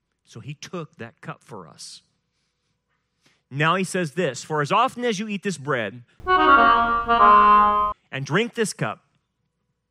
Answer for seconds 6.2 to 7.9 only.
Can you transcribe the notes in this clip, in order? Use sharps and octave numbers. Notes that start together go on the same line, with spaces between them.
F#4
D#4
C#4
A#3
A#3
G#3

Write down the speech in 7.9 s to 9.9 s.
and drink this cup,